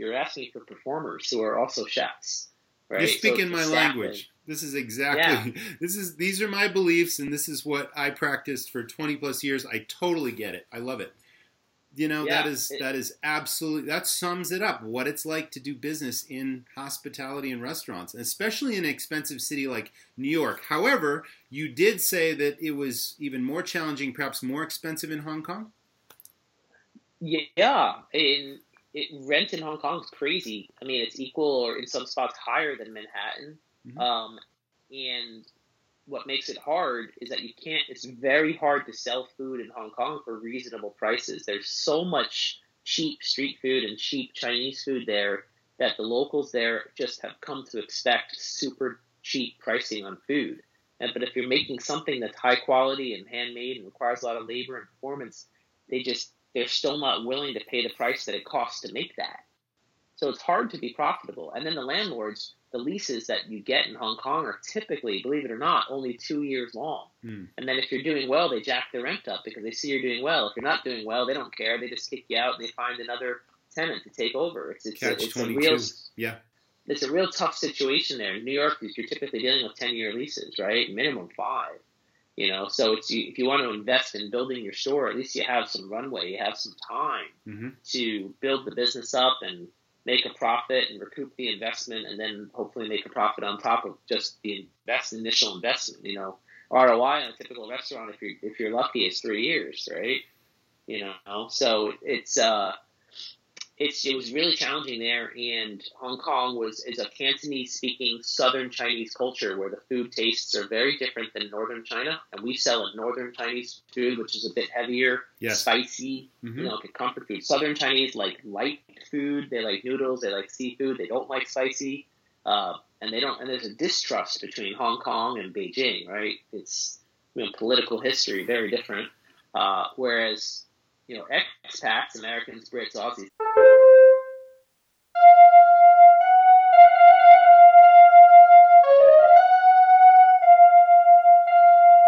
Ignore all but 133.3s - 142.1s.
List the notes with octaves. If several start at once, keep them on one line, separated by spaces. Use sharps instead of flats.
A4
C5
F5
F#5
F5
F#5
F5
F#5
F5
F#5
F5
F5
C#5
D#5
F5
F#5
F5
F5